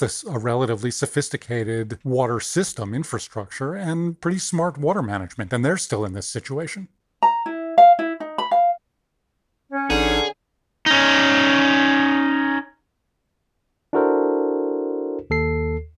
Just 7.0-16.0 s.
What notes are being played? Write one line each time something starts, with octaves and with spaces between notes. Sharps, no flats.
A#5
E4
F5
E4
D#4
B5
F5
C#4
A1 D3 D4 D#4 G#4
C#4 D#4
D4 E4 F#4 A4 A#4 C5
D#2 A4 C7